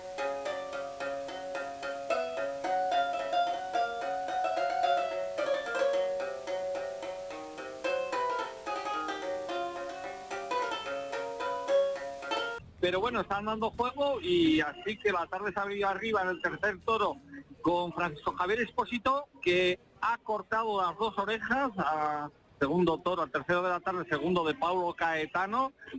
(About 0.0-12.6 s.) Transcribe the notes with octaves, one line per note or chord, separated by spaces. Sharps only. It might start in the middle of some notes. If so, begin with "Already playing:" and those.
Already playing: F#3
C#3 G#4
F#3 D5
C#3
C#3
F#3
C#3
C#3
B3 E5
C#3
F#3 F#5
C#3 F5
E5
C#3
F5
F#3
F#5
A#3 F5
C#3 F#5
C#3 F#5
E5
F#3 F5
F#5
F#3 F5
E5
F#3
C#3 D5
C#5
D5
A#3
C5
C#5
F#3
C3
F#3
C3
F#3
D#3
C3
F#3 C5
C3 B4
A#4
C3 A4
F#3 G#4
G4
G#4
D#3
G4
F#3
C#3 F4
C#3
F#4
G3
C#3 G4
B4
G3 A#4
A4
C#3
C#3 A#4
C#3 B4
G3 C#5
C#3
C#3
A4
A#4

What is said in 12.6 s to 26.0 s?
Pero bueno, están dando juego y así que la tarde se ha venido arriba en el tercer toro con Francisco Javier Esposito que ha cortado las dos orejas a segundo toro, al tercero de la tarde, segundo de Paulo Caetano.